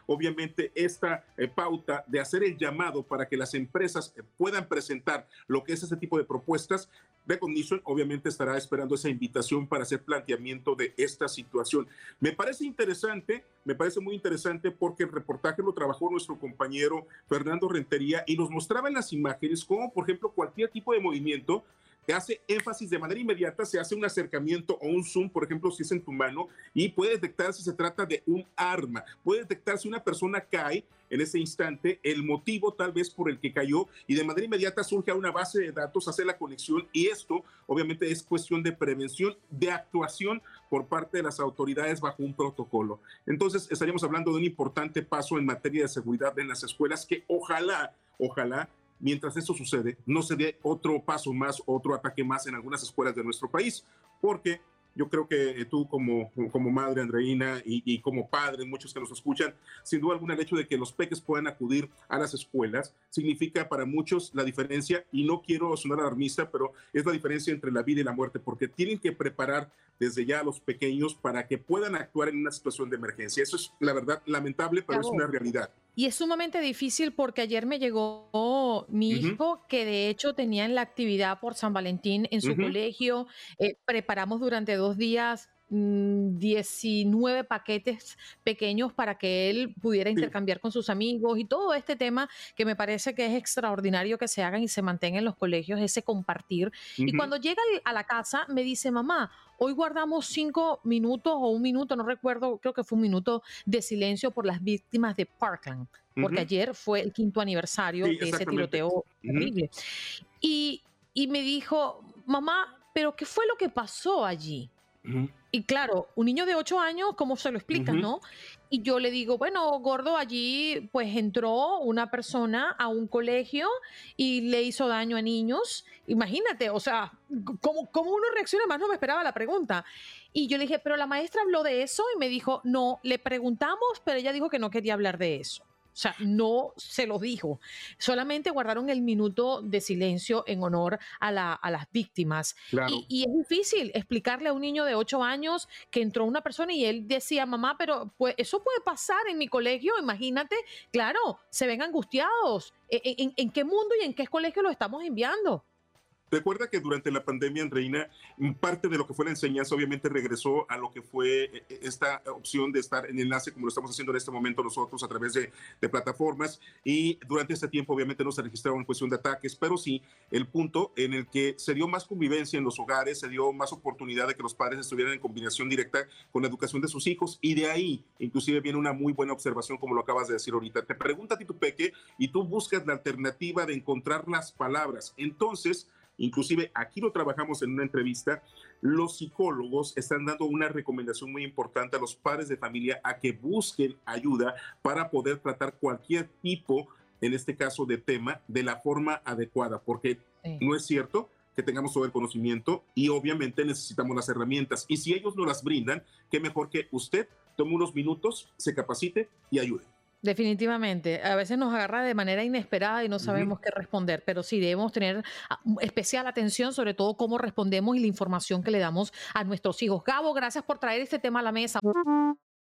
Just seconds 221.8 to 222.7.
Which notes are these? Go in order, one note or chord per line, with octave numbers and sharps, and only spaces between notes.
G#3
F4
D4